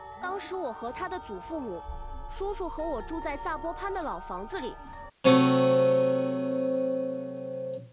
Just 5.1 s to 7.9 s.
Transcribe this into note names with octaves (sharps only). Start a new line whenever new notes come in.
C3 F#3 A3